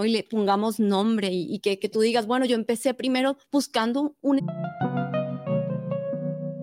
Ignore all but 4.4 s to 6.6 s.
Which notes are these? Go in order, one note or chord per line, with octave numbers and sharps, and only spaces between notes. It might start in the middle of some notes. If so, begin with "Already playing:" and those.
Already playing: D3 F3 G#3
E5
F5
C#3 F#3 B3 F#5
F5
D#5
C3 D#3 F#3 A3 C#5
C5
C#5
D#3 F#3 B3